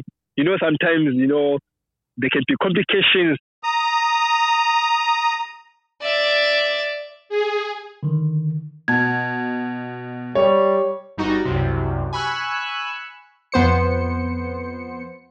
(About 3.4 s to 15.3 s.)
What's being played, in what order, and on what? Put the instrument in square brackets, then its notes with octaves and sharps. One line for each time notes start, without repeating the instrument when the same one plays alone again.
[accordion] A#5 D#6
[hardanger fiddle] D5 E5
[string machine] G#4
[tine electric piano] D3 D#3
[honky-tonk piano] B2 [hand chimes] A5 G#6
[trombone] G3 [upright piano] C#5
[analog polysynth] G1 G3 D#4 F#4
C2 F#2 C3
G#5 B5 C#6 E6 F#6
[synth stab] F2 B3 C5 C#7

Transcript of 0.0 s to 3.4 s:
you know, sometimes you know there can be complications.